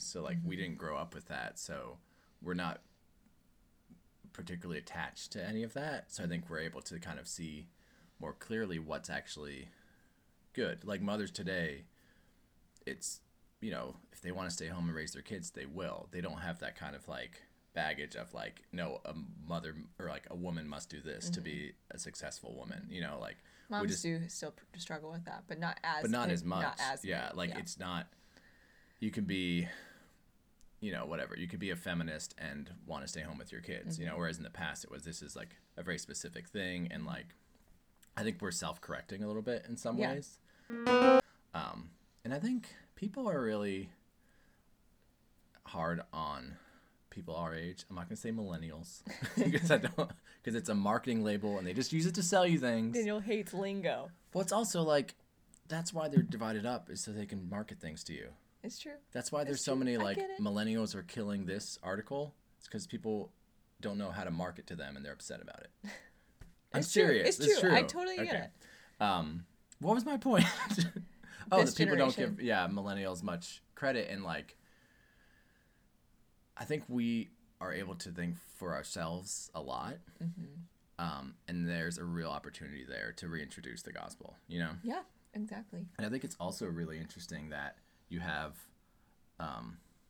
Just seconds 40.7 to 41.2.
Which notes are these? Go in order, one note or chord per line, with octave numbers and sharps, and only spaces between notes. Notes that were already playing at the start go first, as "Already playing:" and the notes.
Already playing: A#3
B3
C4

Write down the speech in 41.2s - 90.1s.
um, and i think people are really hard on people our age i'm not going to say millennials because i don't because it's a marketing label and they just use it to sell you things Daniel hates lingo. well, it's also like that's why they're divided up is so they can market things to you. It's true. That's why there's It's so true. many like millennials are killing this article. It's because people don't know how to market to them and they're upset about it. I'm It's true. serious. It's true. I totally get it. Um, what was my point? oh, This that people don't give yeah millennials much credit and like. I think we are able to think for ourselves a lot. Mm-hmm. Um, and there's a real opportunity there to reintroduce the gospel, you know? Yeah, exactly. And I think it's also really interesting that you have, um,